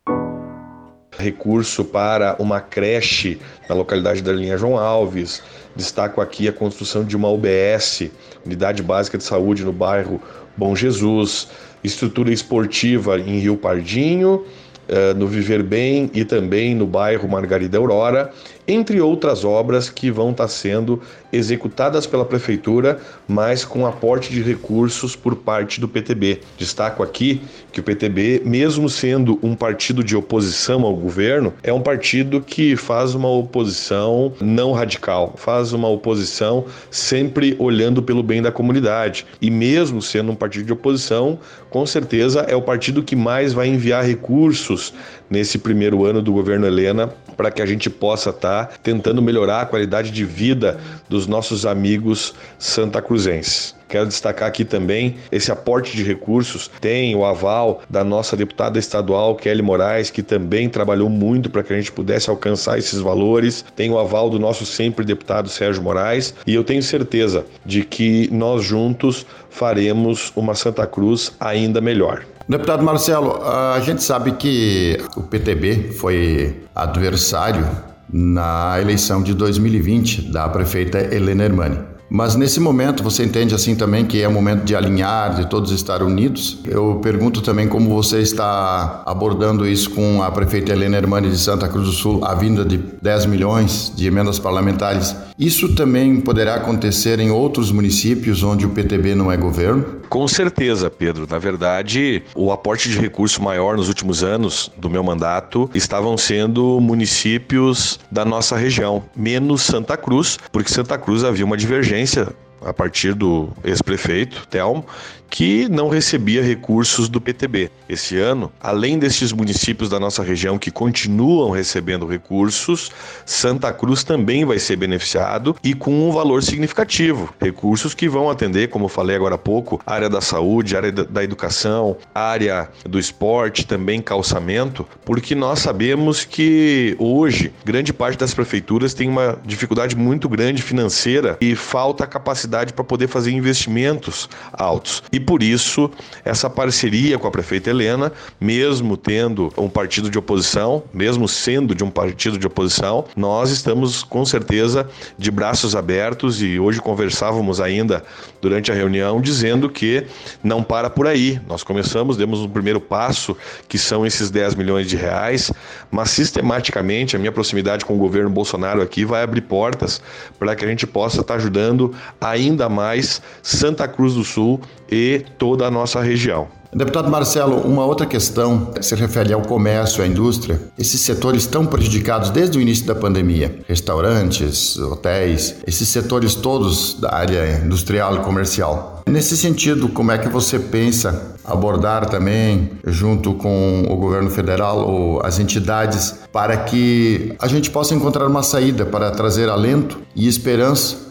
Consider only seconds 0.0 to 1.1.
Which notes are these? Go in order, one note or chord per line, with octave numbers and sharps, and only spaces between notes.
E2 B2 B3 D4 C#6